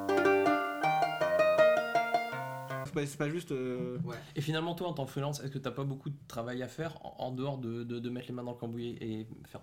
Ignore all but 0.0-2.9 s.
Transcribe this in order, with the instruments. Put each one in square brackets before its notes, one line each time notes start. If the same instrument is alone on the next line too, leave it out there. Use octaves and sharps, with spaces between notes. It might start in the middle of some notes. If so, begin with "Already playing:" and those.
Already playing: [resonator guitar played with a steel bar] G2
D4 G4
F4
G4
D4 F5
D#3 G5
F5
F2 D#5
D#5
A#3 D#5
F5
A#3 F5
F5
C3
C3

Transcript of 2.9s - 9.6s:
C'est pas, c'est pas juste. euh, Ouais. Et finalement, toi, en tant que freelance, est-ce que t'as pas beaucoup de travail à faire en, en dehors de, de- de mettre les mains dans le cambouis et faire